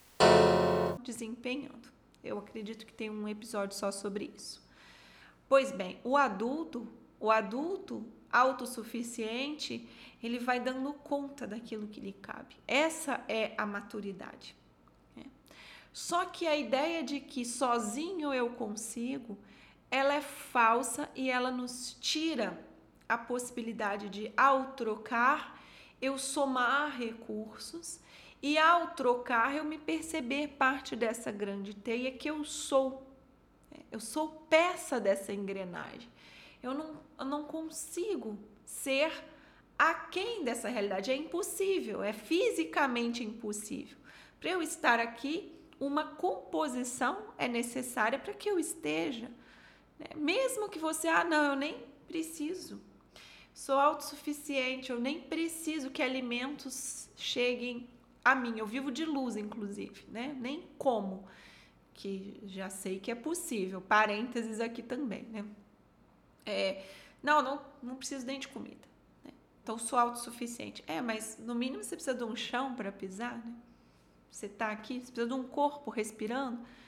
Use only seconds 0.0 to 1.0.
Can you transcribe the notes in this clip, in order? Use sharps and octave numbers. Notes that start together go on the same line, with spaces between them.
F2 C#3 F#3 A3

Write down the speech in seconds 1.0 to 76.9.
desempenhando. Eu acredito que tem um episódio só sobre isso. Pois bem, o adulto, o adulto autossuficiente, ele vai dando conta daquilo que lhe cabe. Essa é a maturidade. Né? Só que a ideia de que sozinho eu consigo, ela é falsa e ela nos tira a possibilidade de, ao trocar, eu somar recursos e ao trocar eu me perceber parte dessa grande teia que eu sou. Né? Eu sou peça dessa engrenagem. Eu não, eu não consigo ser aquém dessa realidade. É impossível, é fisicamente impossível. Para eu estar aqui, uma composição é necessária para que eu esteja. Né? Mesmo que você, ah, não, eu nem preciso sou autossuficiente, eu nem preciso que alimentos cheguem a mim. Eu vivo de luz, inclusive, né? Nem como, que já sei que é possível. Parênteses aqui também, né? É, não, não, não preciso nem de comida. Né? Então, sou autossuficiente. É, mas no mínimo você precisa de um chão para pisar, né? Você está aqui, você precisa de um corpo respirando,